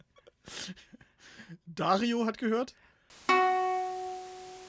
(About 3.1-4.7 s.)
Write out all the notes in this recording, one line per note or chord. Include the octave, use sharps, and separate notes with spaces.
F#4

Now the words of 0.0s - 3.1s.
Dario hat gehört.